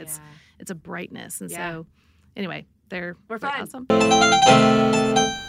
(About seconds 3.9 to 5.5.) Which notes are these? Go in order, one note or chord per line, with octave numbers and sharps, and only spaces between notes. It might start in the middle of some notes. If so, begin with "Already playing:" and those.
Already playing: A2 F3 A3 C4
A5
G5
F5
G5
G5
C3 D#3 A3 A5
A5
G5